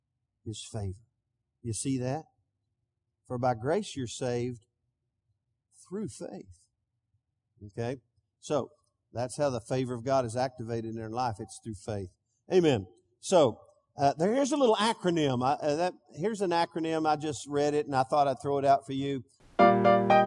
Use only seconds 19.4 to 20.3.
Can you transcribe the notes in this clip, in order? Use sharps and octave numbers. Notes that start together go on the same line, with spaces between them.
A#2 G3 D5 F5
D5 F5
D#5 G5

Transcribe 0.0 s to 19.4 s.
His favor. You see that? For by grace you're saved through faith. Okay? So, that's how the favor of God is activated in their life. It's through faith. Amen. So, uh, here's a little acronym. I, uh, that, here's an acronym. I just read it and I thought I'd throw it out for you.